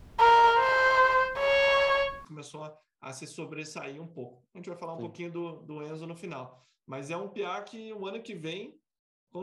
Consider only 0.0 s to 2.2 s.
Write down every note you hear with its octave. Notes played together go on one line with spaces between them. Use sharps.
A#4
C5
C#5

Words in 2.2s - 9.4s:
começou a, a se sobressair um pouco. A gente vai falar um Sim. pouquinho do, do Enzo no final. Mas é um PA que o ano que vem, com